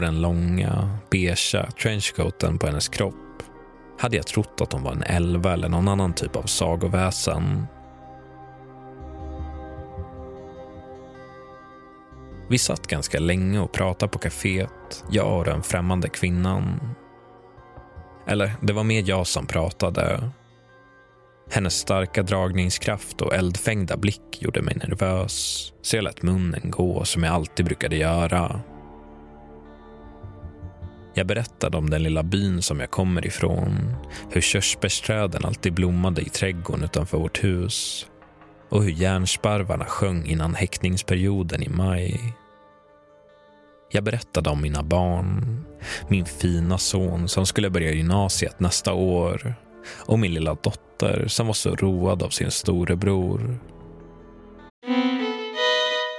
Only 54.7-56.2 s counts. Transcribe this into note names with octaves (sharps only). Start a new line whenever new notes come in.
B3 C4
A4
B4 D#5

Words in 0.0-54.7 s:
den långa, beigea trenchcoaten på hennes kropp hade jag trott att hon var en elva eller någon annan typ av sagoväsen. Vi satt ganska länge och pratade på kaféet, jag och den främmande kvinnan. Eller, det var mer jag som pratade. Hennes starka dragningskraft och eldfängda blick gjorde mig nervös, så jag lät munnen gå som jag alltid brukade göra. Jag berättade om den lilla byn som jag kommer ifrån, hur körsbärsträden alltid blommade i trädgården utanför vårt hus och hur järnsparvarna sjöng innan häckningsperioden i maj. Jag berättade om mina barn, min fina son som skulle börja gymnasiet nästa år och min lilla dotter som var så road av sin storebror.